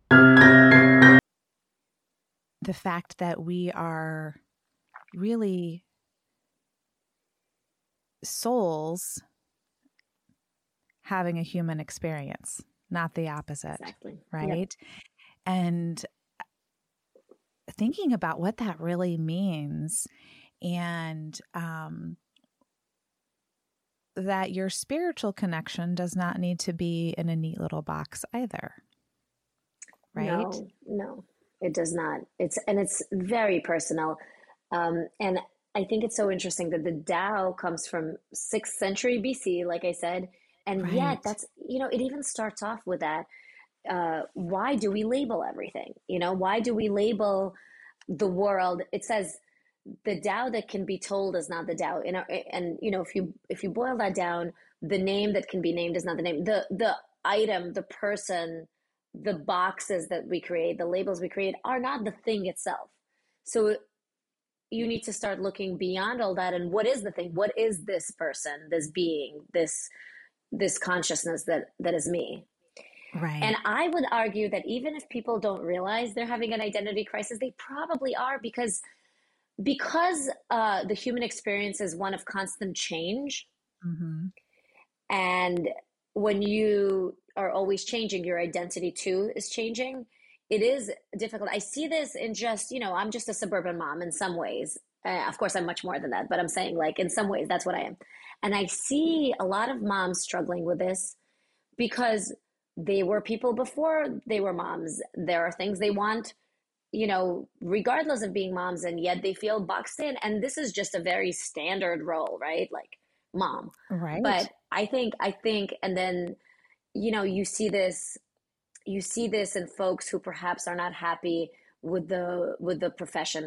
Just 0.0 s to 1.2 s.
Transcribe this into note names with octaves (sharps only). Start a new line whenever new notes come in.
C3 F6 G#6
G#6
C3 G6 A#6
C3 G#6 C7
C3 G6 A#6